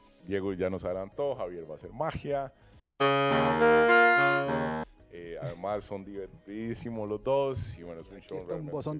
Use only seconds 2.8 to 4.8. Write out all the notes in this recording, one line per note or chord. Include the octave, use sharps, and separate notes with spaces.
C#3
D#2
A#3
F4
C#3
D#2